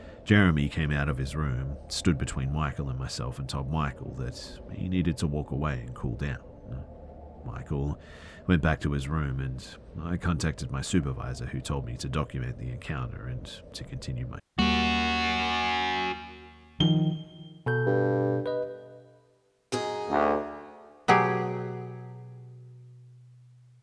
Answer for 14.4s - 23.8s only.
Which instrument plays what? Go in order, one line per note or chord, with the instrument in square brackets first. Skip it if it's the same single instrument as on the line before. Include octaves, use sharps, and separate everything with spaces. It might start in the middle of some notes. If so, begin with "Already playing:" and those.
[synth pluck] D#2 A#3 [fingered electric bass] G3 [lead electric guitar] C#4 F#4
[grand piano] D#3 G7 [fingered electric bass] F3
[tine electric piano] B2 A4 G6
[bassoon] G2
[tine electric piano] B4 D#5
[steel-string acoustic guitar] F#2 D#4 G#4
[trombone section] D2
[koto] B2 F#3 G4 G#4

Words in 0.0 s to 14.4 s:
Jeremy came out of his room, stood between Michael and myself, and told Michael that he needed to walk away and cool down. Michael went back to his room, and I contacted my supervisor, who told me to document the encounter and to continue my